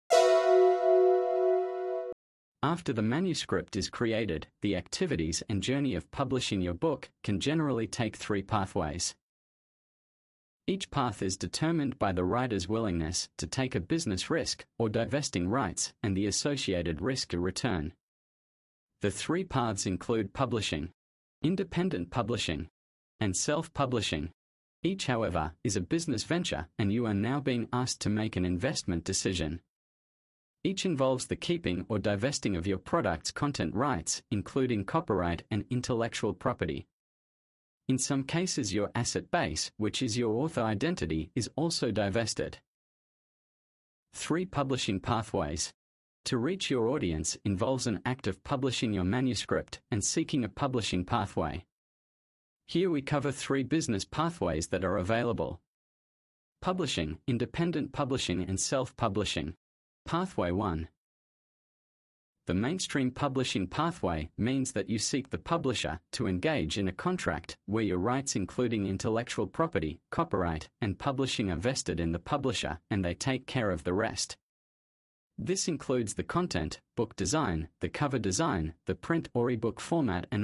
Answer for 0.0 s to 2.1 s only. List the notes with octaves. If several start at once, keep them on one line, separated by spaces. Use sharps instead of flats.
F#4 B4 E5 F5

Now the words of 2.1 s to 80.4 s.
After the manuscript is created, the activities and journey of publishing your book can generally take three pathways. Each path is determined by the writer's willingness to take a business risk or divesting rights and the associated risk to return. The three paths include publishing, independent publishing, and self-publishing. Each, however, is a business venture and you are now being asked to make an investment decision. Each involves the keeping or divesting of your product's content rights, including copyright and intellectual property. In some cases, your asset base, which is your author identity, is also divested. 3. Publishing pathways. To reach your audience involves an act of publishing your manuscript and seeking a publishing pathway. Here we cover three business pathways that are available. Publishing, independent publishing and self-publishing. Pathway 1. The mainstream publishing pathway means that you seek the publisher to engage in a contract where your rights including intellectual property, copyright, and publishing are vested in the publisher and they take care of the rest. This includes the content, book design, the cover design, the print or ebook format and